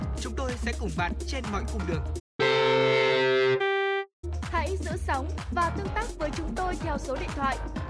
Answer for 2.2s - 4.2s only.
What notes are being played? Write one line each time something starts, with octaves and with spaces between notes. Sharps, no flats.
G4 A4 C5
G4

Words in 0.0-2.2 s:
chúng tôi sẽ cùng bạn trên mọi cung đường.